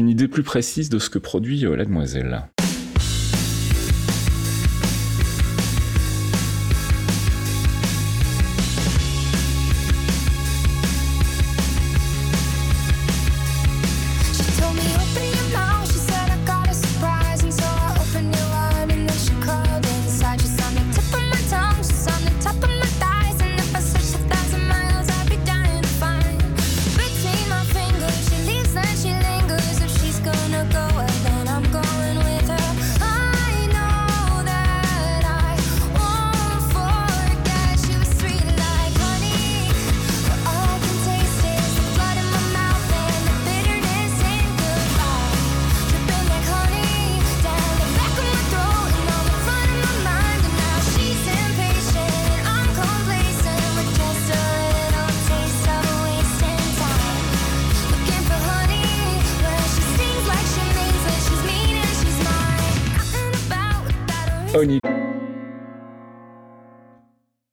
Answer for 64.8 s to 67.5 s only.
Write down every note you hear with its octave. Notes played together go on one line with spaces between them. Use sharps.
A#2 C4 C#4 E5 B6